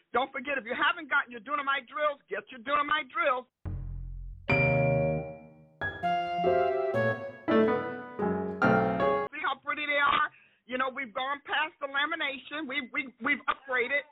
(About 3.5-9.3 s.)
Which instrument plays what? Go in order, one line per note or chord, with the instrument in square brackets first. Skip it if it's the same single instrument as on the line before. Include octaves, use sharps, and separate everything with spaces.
[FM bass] F1
[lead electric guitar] D#2 [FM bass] C3 [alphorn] C#5 [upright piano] D7
[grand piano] G#6
[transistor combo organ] F3 [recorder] F5
[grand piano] F#4 C5 [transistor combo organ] G4 E5
[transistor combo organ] A#2 A3 B3 [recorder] C#5
[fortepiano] A3 D4 E4
B3
F#2 G#3
B1 A3 C4 F6
G#4 C#5